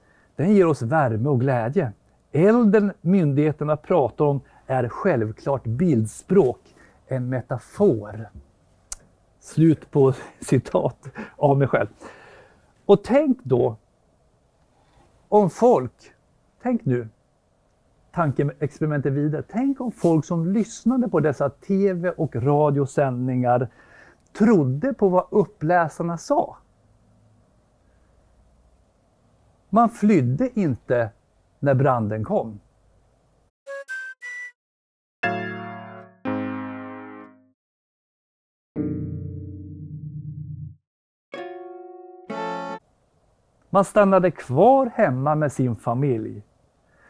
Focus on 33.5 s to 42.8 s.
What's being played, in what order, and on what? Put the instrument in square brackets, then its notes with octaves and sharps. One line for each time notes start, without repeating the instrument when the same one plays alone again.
[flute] C#5
G6
B6
[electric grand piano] A2 F#3 F5 G#6 A6 E7
G#2 C4
[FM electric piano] F#2 B2 D3 D#3
[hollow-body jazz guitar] F4 F#4 C#5
[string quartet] F3 A4 [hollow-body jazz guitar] A3 [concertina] C#4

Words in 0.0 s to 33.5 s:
Den ger oss värme och glädje. Elden myndigheterna pratar om är självklart bildspråk, en metafor. Slut på citat av mig själv. Och tänk då om folk, tänk nu, tankeexperimentet vidare. Tänk om folk som lyssnade på dessa TV och radiosändningar trodde på vad uppläsarna sa. Man flydde inte när branden kom.